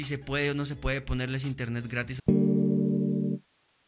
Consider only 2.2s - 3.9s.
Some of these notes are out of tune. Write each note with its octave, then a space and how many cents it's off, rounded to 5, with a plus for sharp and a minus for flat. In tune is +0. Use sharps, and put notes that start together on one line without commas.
D3 +0 G3 -30 A#3 -45